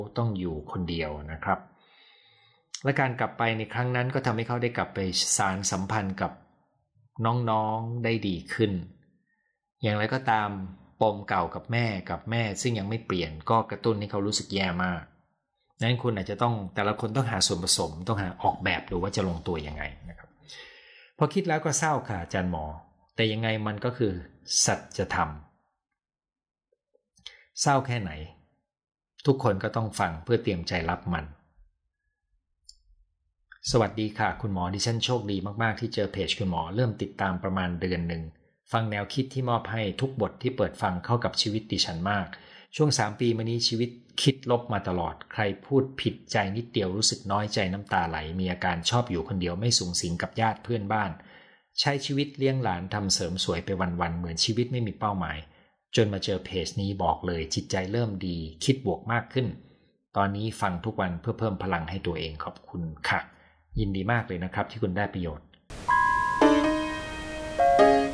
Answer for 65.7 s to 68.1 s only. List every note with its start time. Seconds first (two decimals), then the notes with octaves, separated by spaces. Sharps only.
65.88 B5 C6 G#6
66.41 D4 D#4 A4
66.64 D#4
67.59 C#5 F5
67.79 C#4 G#4 D#5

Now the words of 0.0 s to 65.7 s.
ต้องอยู่คนเดียวนะครับและการกลับไปในครั้งนั้นก็ทำให้เขาได้กลับไปสารสัมพันธ์กับน้องๆได้ดีขึ้นอย่างไรก็ตามปมเก่ากับแม่กับแม่ ซึ่งยังไม่เปลี่ยนก็กระตุ้นให้เขารู้สึกแย่มากนั้นคุณอาจจะต้องแต่ละคนต้องหาส่วนผสมต้องหาออกแบบดูว่าจะลงตัวยังไงนะครับพอคิดแล้วก็เศร้าค่ะอาจารย์หมอแต่ยังไงมันก็คือสัจธรรมเศร้าแค่ไหนทุกคนก็ต้องฟังเพื่อเตรียมใจรับมันสวัสดีค่ะ คุณหมอดิฉันโชคดีมาก ๆ ที่เจอเพจคุณหมอเริ่มติดตามประมาณเดือนหนึ่งฟังแนวคิดที่มอบให้ทุกบทที่เปิดฟังเข้ากับชีวิตดิฉันมากช่วงสามปีมานี้ชีวิตคิดลบมาตลอด ใครพูดผิดใจนิดเดียวรู้สึกน้อยใจน้ำตาไหล มีอาการชอบอยู่คนเดียวไม่สูงสิงกับญาติเพื่อนบ้านใช้ชีวิตเลี้ยงหลานทำเสริมสวยไปวันๆเหมือนชีวิตไม่มีเป้าหมายจนมาเจอเพจนี้บอกเลยจิตใจเริ่มดี คิดบวกมากขึ้นตอนนี้ฟังทุกวันเพื่อเพิ่มพลังให้ตัวเองขอบคุณค่ะยินดีมากเลยนะครับที่คุณได้ประโยชน์